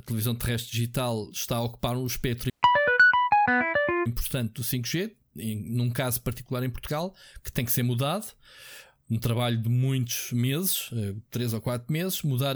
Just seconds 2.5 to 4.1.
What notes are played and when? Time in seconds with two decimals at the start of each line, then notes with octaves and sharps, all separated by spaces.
2.64 B5
2.75 D5
2.88 B4
3.00 F#6
3.13 B5
3.32 G#5
3.48 B3
3.61 E4
3.75 D5
3.89 F4